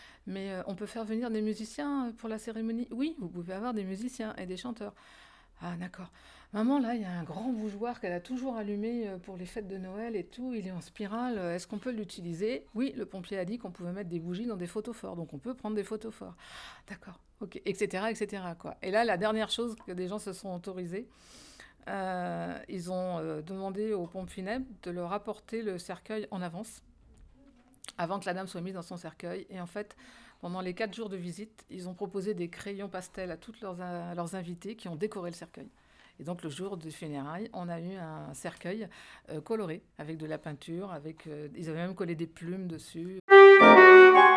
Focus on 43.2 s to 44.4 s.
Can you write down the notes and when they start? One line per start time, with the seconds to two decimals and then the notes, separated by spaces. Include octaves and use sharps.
43.30 G4
43.60 F2 A3 D4 A#4 D6
43.75 F#4
44.15 G4 F#5 G#5 C6 C#6